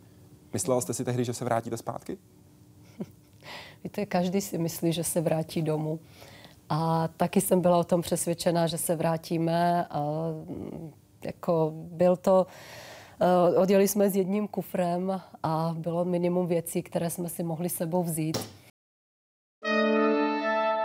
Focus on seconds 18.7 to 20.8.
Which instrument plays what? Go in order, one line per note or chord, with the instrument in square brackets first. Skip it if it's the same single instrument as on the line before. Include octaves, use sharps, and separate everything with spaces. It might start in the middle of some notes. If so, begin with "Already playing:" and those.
[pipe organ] A3 D4 [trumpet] D#5
[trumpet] A4
[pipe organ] E5 A5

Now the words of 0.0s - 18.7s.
Myslela jste si tehdy, že se vrátíte zpátky? Víte, každý si myslí, že se vrátí domů. A taky jsem byla o tom přesvědčená, že se vrátíme. A, jako byl to, odjeli jsme s jedním kufrem a bylo minimum věcí, které jsme si mohli sebou vzít.